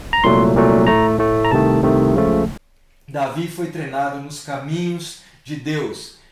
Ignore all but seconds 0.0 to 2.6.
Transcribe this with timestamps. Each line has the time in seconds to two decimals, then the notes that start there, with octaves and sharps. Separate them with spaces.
0.13 A#5
0.24 C2 A#2 F#3 A3 C6
0.55 C2 A#2 F#3 A3
0.87 A2 A3 A#5
1.19 A2 A3
1.45 A#5
1.51 C2 C3 D#3 A3 A5
1.82 C2 C3 D#3 A3
2.14 C#2 C#3 F3 A3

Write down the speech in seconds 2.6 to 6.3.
Davi foi treinado nos caminhos de Deus.